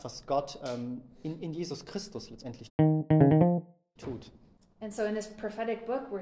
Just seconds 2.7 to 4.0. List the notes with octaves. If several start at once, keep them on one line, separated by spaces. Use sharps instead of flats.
D#3
D#3
C#3
D#3
F3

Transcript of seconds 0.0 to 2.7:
was Gott ähm, in, in Jesus Christus letztendlich